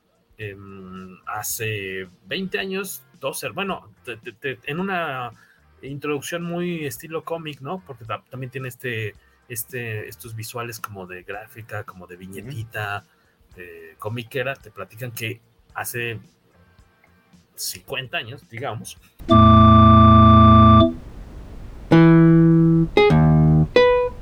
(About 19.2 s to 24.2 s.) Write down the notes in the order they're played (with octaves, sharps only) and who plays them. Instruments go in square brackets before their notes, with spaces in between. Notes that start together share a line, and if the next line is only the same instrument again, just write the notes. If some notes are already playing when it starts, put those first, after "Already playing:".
[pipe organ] E2 A2 A3 D6
[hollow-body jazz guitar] E3
G#4
D#2
B4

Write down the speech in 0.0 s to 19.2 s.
em, hace 20 años, dos, bueno, en una introducción muy estilo cómic, ¿no? Porque también tiene este, este, estos visuales como de gráfica, como de viñetita, de comiquera. Te platican que hace 50 años, digamos,